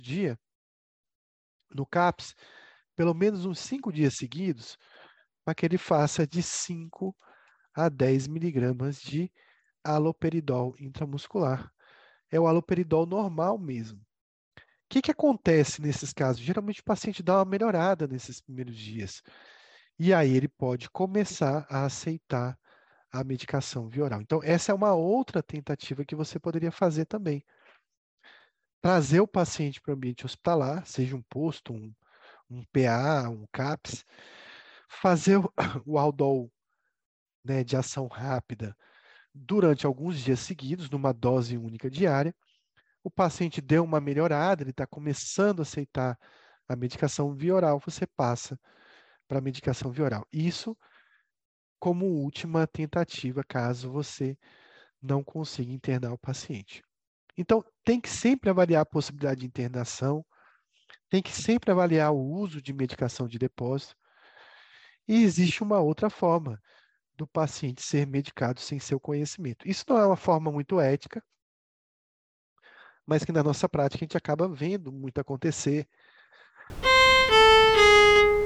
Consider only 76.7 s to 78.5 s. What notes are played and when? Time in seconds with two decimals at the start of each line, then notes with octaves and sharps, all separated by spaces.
76.84 C5
77.30 A4
77.76 G#4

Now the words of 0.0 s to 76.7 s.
dia no CAPS, pelo menos uns cinco dias seguidos, para que ele faça de 5 a 10 miligramas de aloperidol intramuscular. É o aloperidol normal mesmo que, que acontece nesses casos? Geralmente o paciente dá uma melhorada nesses primeiros dias. E aí ele pode começar a aceitar a medicação via oral. Então, essa é uma outra tentativa que você poderia fazer também. Trazer o paciente para o ambiente hospitalar, seja um posto, um, um PA, um CAPS, fazer o, o Aldol né, de ação rápida durante alguns dias seguidos, numa dose única diária, o paciente deu uma melhorada, ele está começando a aceitar a medicação via oral, você passa para a medicação via oral. Isso como última tentativa, caso você não consiga internar o paciente. Então, tem que sempre avaliar a possibilidade de internação, tem que sempre avaliar o uso de medicação de depósito. E existe uma outra forma do paciente ser medicado sem seu conhecimento. Isso não é uma forma muito ética, mas que na nossa prática a gente acaba vendo muito acontecer